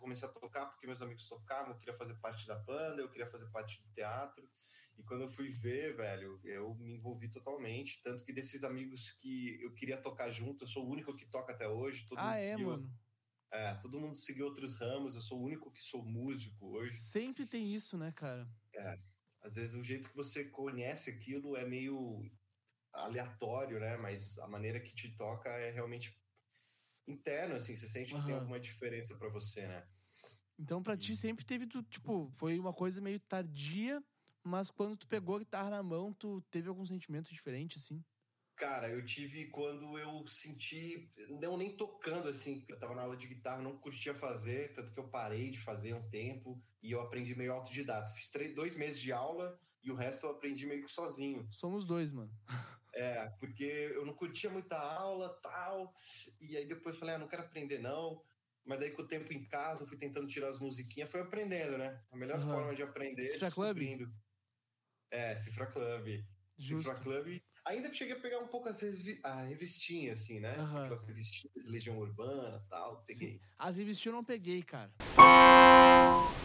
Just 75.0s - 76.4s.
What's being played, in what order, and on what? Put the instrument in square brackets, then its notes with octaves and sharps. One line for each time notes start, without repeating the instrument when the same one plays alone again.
[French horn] F3 [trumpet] C4 [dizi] B5 [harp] C#6